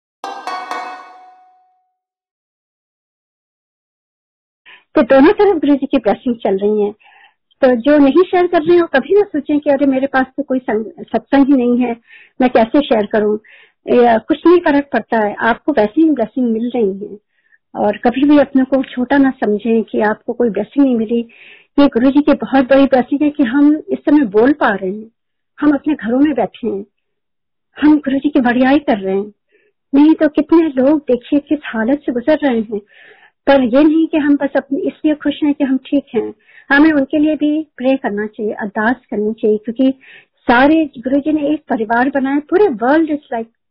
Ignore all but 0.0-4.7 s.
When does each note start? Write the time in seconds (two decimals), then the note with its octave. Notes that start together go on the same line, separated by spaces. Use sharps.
0.24 G4
0.47 F#4
0.71 F#4